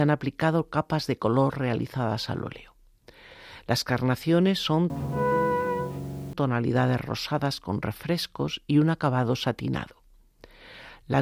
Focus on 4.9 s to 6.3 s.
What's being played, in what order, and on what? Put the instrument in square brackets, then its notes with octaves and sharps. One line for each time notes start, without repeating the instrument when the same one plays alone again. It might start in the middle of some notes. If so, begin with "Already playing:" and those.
Already playing: [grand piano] D#2 C#3
C#2
[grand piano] G#3 [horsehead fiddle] B4
[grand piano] E3
F#2
F#2
C#2
C#2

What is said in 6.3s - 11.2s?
tonalidades rosadas con refrescos y un acabado satinado. La